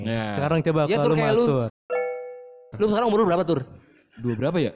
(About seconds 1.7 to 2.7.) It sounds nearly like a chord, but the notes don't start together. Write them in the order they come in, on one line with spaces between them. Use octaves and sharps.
B4 D#5 G5